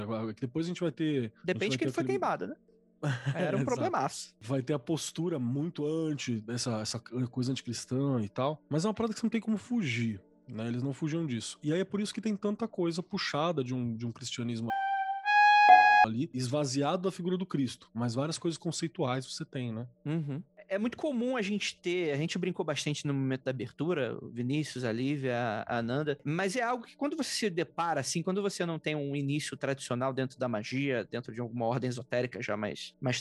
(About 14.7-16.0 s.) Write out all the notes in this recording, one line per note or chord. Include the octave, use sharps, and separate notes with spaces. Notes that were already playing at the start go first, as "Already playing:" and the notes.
Already playing: G5
G#5
F#5 G#5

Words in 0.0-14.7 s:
Agora, que depois a gente vai ter. Depende de quem foi aquele- queimado, né? Era um problemaço. Vai ter a postura muito anti dessa essa coisa anticristã e tal. Mas é uma parada que você não tem como fugir. Né, eles não fugiam disso. E aí é por isso que tem tanta coisa puxada de um, de um cristianismo